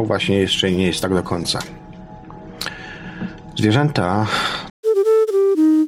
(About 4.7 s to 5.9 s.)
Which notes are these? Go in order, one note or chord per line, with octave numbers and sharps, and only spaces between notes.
A4
G4
A4
A4
G4
D#4